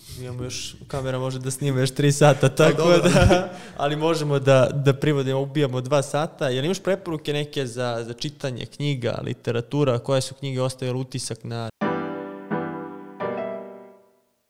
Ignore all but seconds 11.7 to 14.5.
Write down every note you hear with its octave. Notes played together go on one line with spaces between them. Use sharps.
G2 E3 G3 B3 D5
G2 E3 G3 B3
B2 G3 A#3 D5
E5